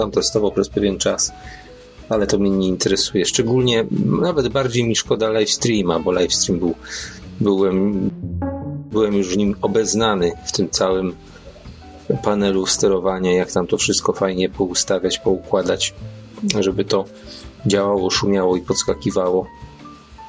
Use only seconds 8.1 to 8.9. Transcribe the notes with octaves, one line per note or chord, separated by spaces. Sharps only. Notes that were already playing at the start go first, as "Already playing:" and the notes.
Already playing: F3
F2
C#4
D3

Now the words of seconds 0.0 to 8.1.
tam testował przez pewien czas ale to mnie nie interesuje. Szczególnie, nawet bardziej mi szkoda livestreama, bo livestream był byłem,